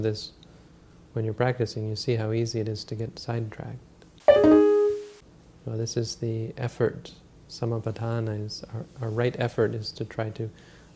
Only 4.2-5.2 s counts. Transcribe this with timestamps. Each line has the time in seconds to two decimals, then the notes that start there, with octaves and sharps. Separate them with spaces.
4.28 D5
4.36 G#4
4.44 D#4
4.51 G#4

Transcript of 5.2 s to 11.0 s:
So this is the effort. Sammappadhana is our, our right effort is to try to